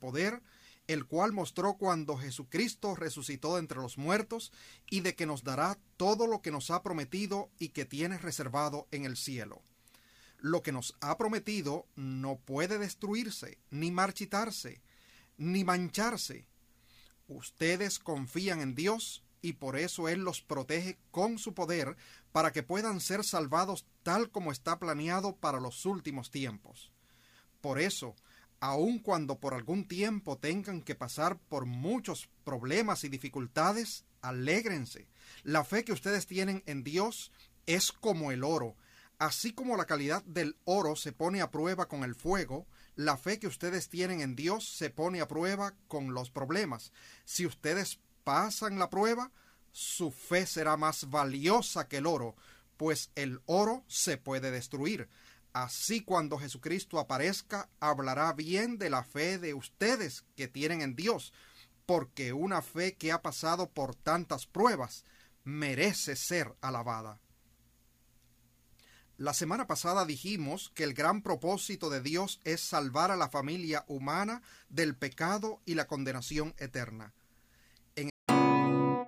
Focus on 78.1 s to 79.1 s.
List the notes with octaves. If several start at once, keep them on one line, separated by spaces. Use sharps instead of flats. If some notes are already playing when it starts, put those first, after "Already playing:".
C#2 A#2 C#3 B3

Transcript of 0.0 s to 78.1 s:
poder el cual mostró cuando Jesucristo resucitó entre los muertos y de que nos dará todo lo que nos ha prometido y que tiene reservado en el cielo. Lo que nos ha prometido no puede destruirse, ni marchitarse, ni mancharse. Ustedes confían en Dios y por eso Él los protege con su poder para que puedan ser salvados tal como está planeado para los últimos tiempos. Por eso, aun cuando por algún tiempo tengan que pasar por muchos problemas y dificultades, alégrense. La fe que ustedes tienen en Dios es como el oro. Así como la calidad del oro se pone a prueba con el fuego, la fe que ustedes tienen en Dios se pone a prueba con los problemas. Si ustedes pasan la prueba, su fe será más valiosa que el oro, pues el oro se puede destruir. Así cuando Jesucristo aparezca, hablará bien de la fe de ustedes que tienen en Dios, porque una fe que ha pasado por tantas pruebas merece ser alabada. La semana pasada dijimos que el gran propósito de Dios es salvar a la familia humana del pecado y la condenación eterna. En